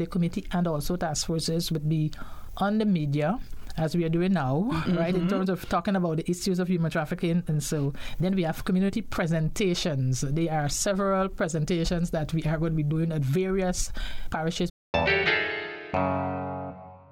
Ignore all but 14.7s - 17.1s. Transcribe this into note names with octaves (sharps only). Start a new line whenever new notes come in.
E2 G2 A5
F#4 G4 A4 C#5
D#4 F4 G#4 A4 E5 F5
F#2 C#3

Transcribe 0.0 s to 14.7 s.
the committee and also task forces would be on the media as we are doing now, mm-hmm. right, in terms of talking about the issues of human trafficking. And so then we have community presentations. There are several presentations that we are going to be doing at various parishes